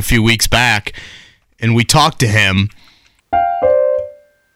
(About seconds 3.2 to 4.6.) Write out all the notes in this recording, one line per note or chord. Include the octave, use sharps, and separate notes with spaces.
F5 G5
C5 D5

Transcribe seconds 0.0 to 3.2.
few weeks back and we talked to him,